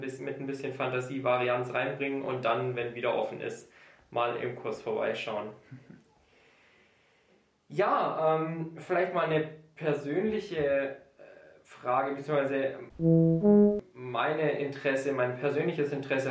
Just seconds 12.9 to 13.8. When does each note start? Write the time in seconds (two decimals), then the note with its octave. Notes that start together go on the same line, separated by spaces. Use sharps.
13.00 E3
13.42 G#3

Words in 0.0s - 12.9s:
bisschen, mit ein bisschen Fantasie Varianz reinbringen und dann, wenn wieder offen ist, mal im Kurs vorbeischauen. Ja, ähm, vielleicht mal eine persönliche äh, Frage, beziehungsweise